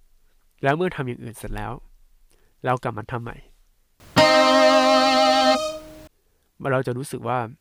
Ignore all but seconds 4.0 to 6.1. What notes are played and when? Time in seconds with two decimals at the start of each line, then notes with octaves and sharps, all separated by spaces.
4.18 C4 D#4 D#5